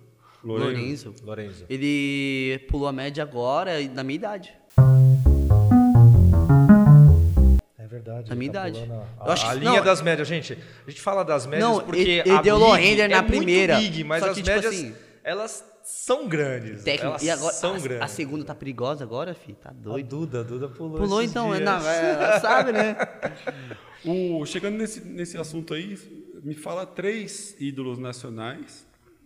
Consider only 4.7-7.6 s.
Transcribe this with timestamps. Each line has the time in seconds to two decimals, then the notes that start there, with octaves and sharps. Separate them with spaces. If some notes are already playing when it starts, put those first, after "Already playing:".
4.78 C3
5.26 C#2
5.50 G#2
5.71 B3
5.95 A#2
6.14 F1
6.33 E2
6.49 C#3
6.69 G#3
6.86 D3
7.08 E2
7.37 C2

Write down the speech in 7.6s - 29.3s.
É verdade. Na minha idade. pulando A, Eu acho a que- linha não, das médias, gente. A gente fala das médias Não, porque ele- ele a deu big low hander na é muito primeira. big, mas Só as que, tipo médias, assim, elas são grandes. Técnico. Elas E agora são a, grandes. a segunda tá perigosa agora, fi? Tá A doido. Duda, a Duda pulou Pulou esses então, dias. não, é, ela sabe, né? O- chegando nesse, nesse assunto aí, me fala três ídolos nacionais